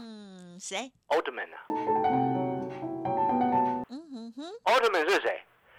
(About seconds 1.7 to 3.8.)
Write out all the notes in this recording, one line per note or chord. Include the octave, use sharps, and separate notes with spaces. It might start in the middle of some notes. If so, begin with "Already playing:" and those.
Already playing: A3 D#4 A5
A3 A5
G5
F#5
C3 G5
F#3
F#3
E4
F#3 G5
A5
B3 G5
F#5
F#3 A5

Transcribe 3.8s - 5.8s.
嗯哼哼。Altman 是谁？